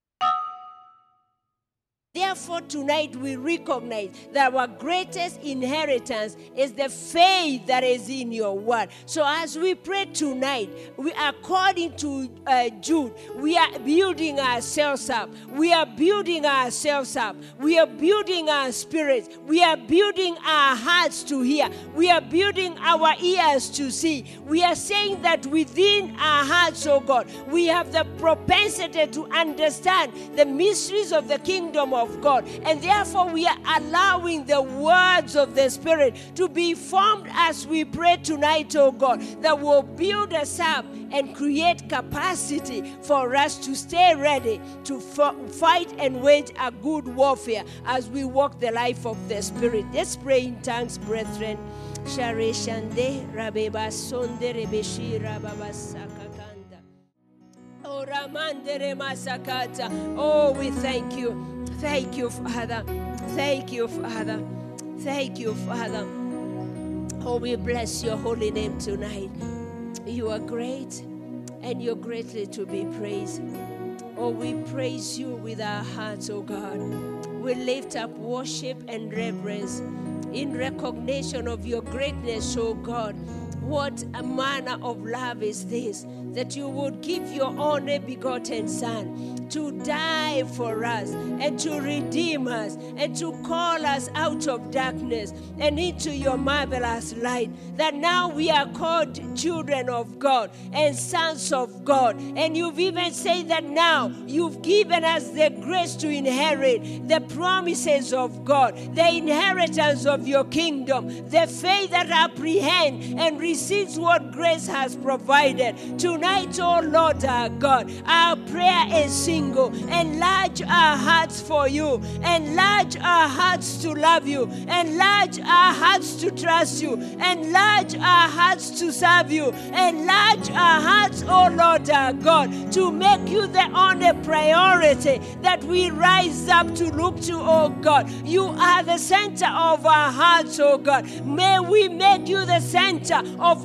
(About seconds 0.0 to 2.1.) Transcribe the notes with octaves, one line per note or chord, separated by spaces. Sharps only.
F#5 D#6 E6